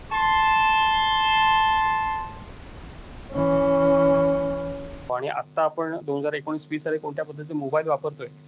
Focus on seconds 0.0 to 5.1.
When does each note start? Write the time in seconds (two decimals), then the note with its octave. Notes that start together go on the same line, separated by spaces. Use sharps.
0.12 A5 C6
3.32 E3 C#4